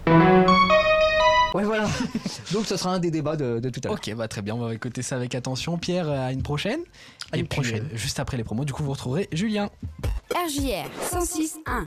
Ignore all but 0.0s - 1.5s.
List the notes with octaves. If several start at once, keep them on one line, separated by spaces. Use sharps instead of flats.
E3
F#3
C#6
D#5
D#5
B5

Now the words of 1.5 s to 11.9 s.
Ouais, voilà. donc ce sera un des débats de, de tout à l'heure. Ok, bah très bien, on va écouter ça avec attention. Pierre, à une prochaine. À une prochaine. euh, juste après les promos, du coup, vous retrouverez Julien. RJR 106.1